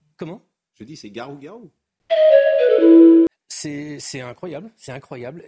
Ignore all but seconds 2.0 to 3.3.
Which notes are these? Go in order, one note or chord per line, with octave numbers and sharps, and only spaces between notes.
E5
D#5
C#5
B4
A4
E4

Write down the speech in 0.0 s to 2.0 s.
Comment? Je dis, c'est garou-garou.